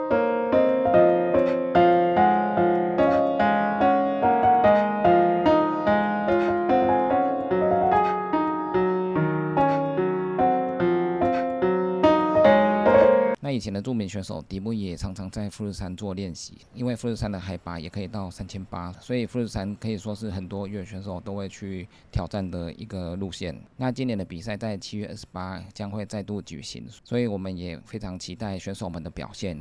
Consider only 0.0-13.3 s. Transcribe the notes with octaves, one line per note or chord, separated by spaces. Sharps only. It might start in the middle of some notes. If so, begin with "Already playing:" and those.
Already playing: D#4 C5
A#3 C#5
C4 D#5
F5
F3 D#5
C4 C#5
F3 F5
G#3 F#5
F3 F5
C#4 D#5
F5
D#5
G#3 F5
C#4 F#5
A#3 F#5
F#5
G#3 D#5
F3 F5
D#4 D#5
G#3 D#5
F4 C#5
F5
C4 F#5
F#5
G#5
C#4 F#5
F#3
D#5
F5
F#5
G#4 G#5
D#4
F#3
D#3
C#4 G#5
F#3
C4 F#5
F3
C4 F5
F#3
D#4 D#5
D#5
G#3 C#5
A#3 C5
C#5
C5